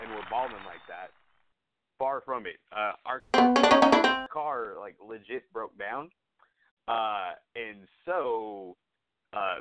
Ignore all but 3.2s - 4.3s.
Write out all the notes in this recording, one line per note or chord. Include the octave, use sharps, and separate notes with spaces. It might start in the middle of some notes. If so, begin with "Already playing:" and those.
C4
B3
C#4
D4
C#4 D#4
C#4 D#4
D4 E4
C4